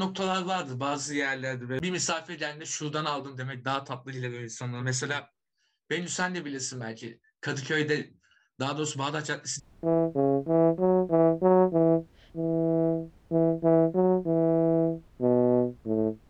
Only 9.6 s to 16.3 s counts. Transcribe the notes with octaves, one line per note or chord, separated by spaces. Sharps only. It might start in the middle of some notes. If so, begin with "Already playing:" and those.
E3
C#3
E3
F#3
E3
F#3
E3
E3
E3
E3
F#3
E3
B2
A2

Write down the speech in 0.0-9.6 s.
noktalar vardı bazı yerlerde. Ve bir misafir geldiğinde şuradan aldım demek daha tatlı geliyor insanlara. Mesela ben sen de bilirsin belki. Kadıköy'de daha doğrusu Bağdat Caddesi